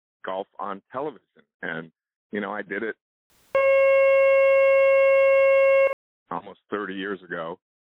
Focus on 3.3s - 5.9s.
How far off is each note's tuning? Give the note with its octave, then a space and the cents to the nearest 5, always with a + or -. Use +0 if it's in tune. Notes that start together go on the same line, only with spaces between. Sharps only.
C#5 -35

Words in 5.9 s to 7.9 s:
almost 30 years ago